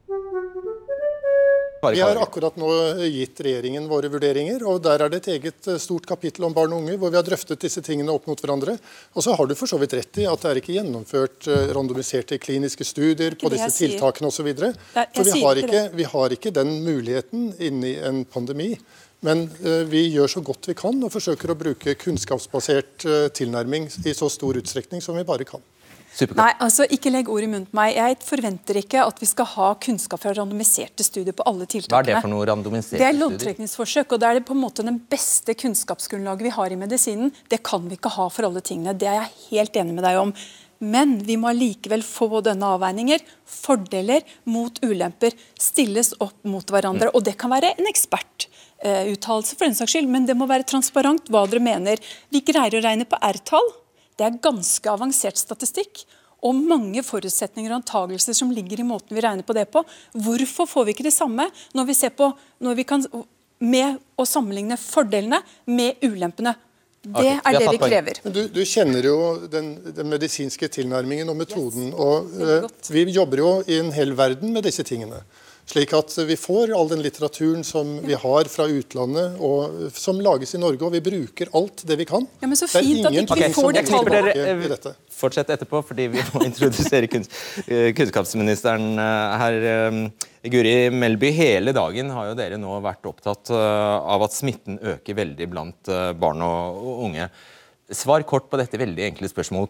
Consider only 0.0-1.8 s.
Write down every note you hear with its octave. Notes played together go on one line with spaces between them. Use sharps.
G4
F#4
F#4
A4
C#5
D5
C#5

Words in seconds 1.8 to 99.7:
Vi har akkurat nå gitt regjeringen våre vurderinger, og der er det et eget eh, stort kapittel om barn og unge, hvor vi har drøftet disse tingene opp mot hverandre. Og så har du for så vidt rett i at det er ikke gjennomført uh, randomiserte kliniske studier på disse tiltakene osv. For vi har, ikke, vi har ikke den muligheten inni en pandemi. Men uh, vi gjør så godt vi kan og forsøker å bruke kunnskapsbasert uh, tilnærming i så stor utstrekning som vi bare kan. Nei, altså ikke legg ord i munnen på meg. Jeg forventer ikke at vi skal ha kunnskap fra randomiserte studier på alle tiltakene. Hva er det for noe randomiserte studier? Det er loddtrekningsforsøk, og det er på en måte den beste kunnskapsgrunnlaget vi har i medisinen. Det kan vi ikke ha for alle tingene. Det er jeg helt enig med deg om. Men vi må allikevel få denne avveininger. Fordeler mot ulemper stilles opp mot hverandre. Mm. Og det kan være en ekspertuttalelse, for den saks skyld, men det må være transparent hva dere mener. Vi greier å regne på R-tall. Det er ganske avansert statistikk og mange forutsetninger og antagelser som ligger i måten vi regner på det på. Hvorfor får vi ikke det samme når vi ser på når vi kan, med å sammenligne fordelene med ulempene? Det okay, er det vi krever. Du, du kjenner jo den, den, medisinske tilnærmingen og metoden. Yes. og uh, Vi jobber jo i en hel verden med disse tingene. Slik at vi får all den litteraturen som vi har fra utlandet, og som lages i Norge. Og vi bruker alt det vi kan. Ja, men så fint at vi okay, får det tallet. Fortsett etterpå, fordi vi må introdusere eh, kunnskapsministeren eh, her. Eh, Guri Melby, hele dagen har jo dere nå vært opptatt av at smitten øker veldig blant barn og unge. Svar kort på dette veldig enkle spørsmålet.